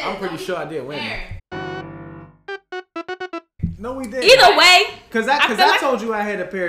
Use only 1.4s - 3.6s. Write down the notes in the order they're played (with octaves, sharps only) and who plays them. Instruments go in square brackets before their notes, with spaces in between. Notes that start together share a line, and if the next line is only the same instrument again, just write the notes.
[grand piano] G1 G2 E3 [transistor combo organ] F#4
[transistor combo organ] G4
F#4
E4
F#4
F#4
E4